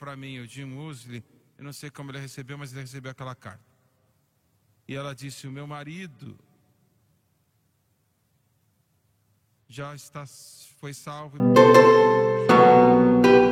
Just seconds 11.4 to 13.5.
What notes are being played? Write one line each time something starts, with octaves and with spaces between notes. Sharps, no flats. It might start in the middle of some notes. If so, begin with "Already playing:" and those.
Already playing: B2 G3 B3
A4 C5
A4 C5
C2 B2 F#3 B3
G4 B4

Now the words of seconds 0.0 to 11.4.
para mim, o Jim Usley, eu não sei como ele recebeu, mas ele recebeu aquela carta. E ela disse: O meu marido já está, foi salvo e